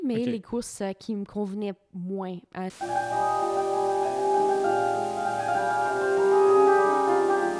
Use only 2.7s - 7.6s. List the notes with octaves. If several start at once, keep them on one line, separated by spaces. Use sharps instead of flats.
A#2 G5
G#5
G5
G3 D#5
A#2 G5
G5
G3 G#5
G5
C3 G#5
G5
D#3 G#3 G5
G5
A#2 F5
G#3
F5
A#2 G5
G#5
F5
G3 G5
F5
C3 C5
C5
G3 A#4
G#4
C#3 G#4
G4
G3
D#4
C3 F4
G4
F3 G#3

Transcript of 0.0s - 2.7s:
mais les courses euh, qui me convenaient moins, euh,